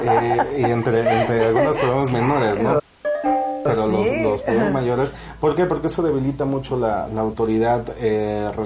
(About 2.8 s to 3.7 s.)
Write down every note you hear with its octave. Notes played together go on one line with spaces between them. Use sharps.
D5
E5
D4 C5 G5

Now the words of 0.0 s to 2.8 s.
Eh, y entre, entre algunos problemas menores, ¿no?